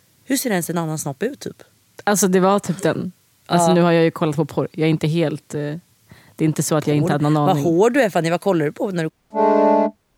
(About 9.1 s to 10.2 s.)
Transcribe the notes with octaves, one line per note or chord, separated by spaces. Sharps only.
G#3 A3 D4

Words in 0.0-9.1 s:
hur ser ens en annan snopp ut typ? Alltså det var typ den. Alltså Ja. nu har jag ju kollat på porr. Jag är inte helt... eh, Det är inte så att jag inte hade någon Vad aning. hård du är Fanny, vad kollar du på när du